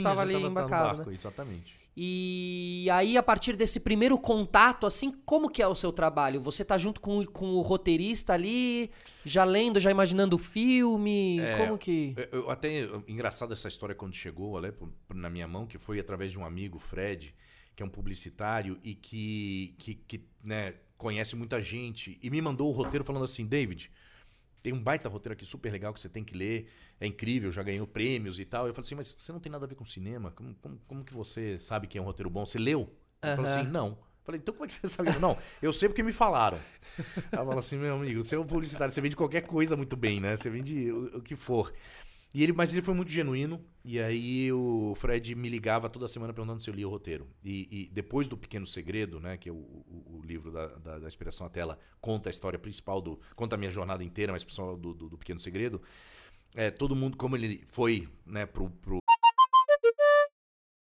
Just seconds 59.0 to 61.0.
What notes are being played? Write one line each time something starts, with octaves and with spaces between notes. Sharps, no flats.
A#5
A#5
C6
C6
D5
A#4
D5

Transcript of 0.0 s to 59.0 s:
Sim, tava ali embarcado, barco, né? Exatamente. E aí, a partir desse primeiro contato, assim, como que é o seu trabalho? Você tá junto com, o- com o roteirista ali, já lendo, já imaginando o filme? É, como que. Eu, eu- até engraçado essa história quando chegou Alepo na minha mão, que foi através de um amigo, Fred, que é um publicitário e que, que, que, né, conhece muita gente, e me mandou o roteiro falando assim: David, tem um baita roteiro aqui super legal que você tem que ler, é incrível, já ganhou prêmios e tal. Eu falei assim: mas você não tem nada a ver com cinema? Como, como, como que você sabe que é um roteiro bom? Você leu? Ele falou assim: não. Falei, então como é que você sabe? Não, eu sei porque me falaram. Ela falou assim, meu amigo, você é um publicitário, você vende qualquer coisa muito bem, né? Você vende o, o que for. E ele, mas ele foi muito genuíno, e aí o Fred me ligava toda semana perguntando se eu lia o roteiro. E, e depois do Pequeno Segredo, né, que é o, o- o livro da, da, da Inspiração à Tela, conta a história principal do. conta a minha jornada inteira, mas principal do, do, do Pequeno Segredo. É, todo mundo, como ele foi né,